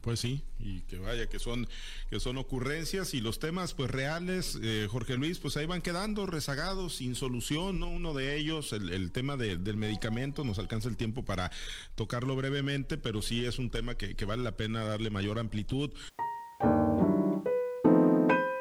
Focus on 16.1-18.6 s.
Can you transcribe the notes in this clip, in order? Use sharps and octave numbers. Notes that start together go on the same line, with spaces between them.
A#5
G1 D#2 D5 G5
D#3 F#3 G3 D4 E4
B4
D#3 F3 A3 B3 C4 D#4
C5 B5 G6 D#7